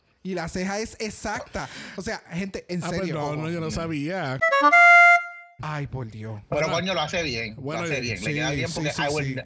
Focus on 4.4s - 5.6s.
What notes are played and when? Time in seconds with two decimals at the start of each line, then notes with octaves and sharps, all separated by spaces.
4.42 E5
4.52 C#5
4.62 D4
4.72 F5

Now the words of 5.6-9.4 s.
Ay, por Dios. Pero Bueno, coño, lo hace bien. bueno, lo hace bien. sí, Le queda bien porque sí, I, would, sí.